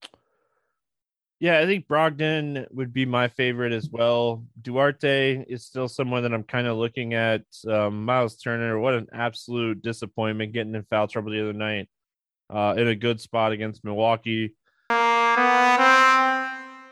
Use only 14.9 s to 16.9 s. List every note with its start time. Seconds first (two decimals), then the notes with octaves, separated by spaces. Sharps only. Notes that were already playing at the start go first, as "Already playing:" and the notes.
Already playing: A#3
15.36 B3
15.78 C4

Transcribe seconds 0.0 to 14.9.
yeah, I think Brogdon would be my favorite as well. Duarte is still someone that I'm kind of looking at. Um, Miles Turner, what an absolute disappointment getting in foul trouble the other night uh, in a good spot against Milwaukee.